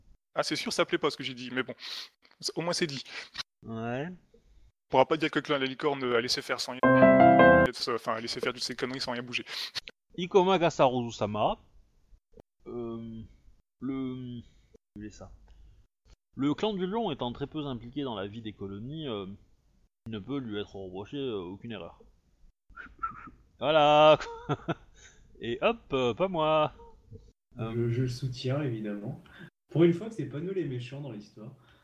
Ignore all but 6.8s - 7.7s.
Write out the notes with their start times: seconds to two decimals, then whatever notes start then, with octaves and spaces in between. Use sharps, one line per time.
6.83 C3 C5
7.02 G3 E5
7.20 E3 F5
7.39 E2 C5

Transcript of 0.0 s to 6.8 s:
Ah, c'est sûr, ça plaît pas ce que j'ai dit, mais bon. Au moins, c'est dit. Ouais. On pourra pas dire que le clan de la licorne a laissé faire sans y